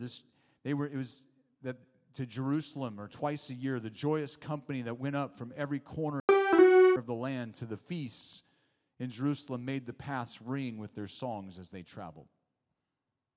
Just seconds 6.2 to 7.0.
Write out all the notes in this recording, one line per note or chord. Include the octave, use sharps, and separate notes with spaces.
G4
E4
F#4